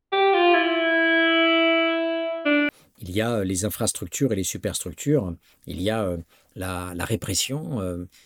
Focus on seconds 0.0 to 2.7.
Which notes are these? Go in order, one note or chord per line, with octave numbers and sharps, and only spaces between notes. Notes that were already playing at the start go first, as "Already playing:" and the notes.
G4
F4
E4
D4